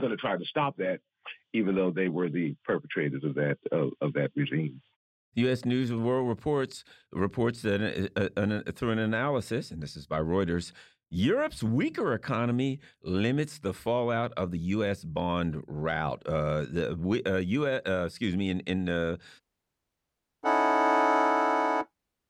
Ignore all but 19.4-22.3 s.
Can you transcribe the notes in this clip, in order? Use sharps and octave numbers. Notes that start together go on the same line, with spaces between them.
C#4 D#4 E4 A4 F#5